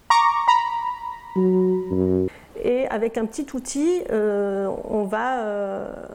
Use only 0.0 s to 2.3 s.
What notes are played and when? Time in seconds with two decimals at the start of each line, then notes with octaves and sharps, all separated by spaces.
0.10 A#5 C#6 D6
0.48 A#5 B5
1.36 F#3
1.91 F#2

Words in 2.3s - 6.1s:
Et avec un petit outil, euh, on, va, euh,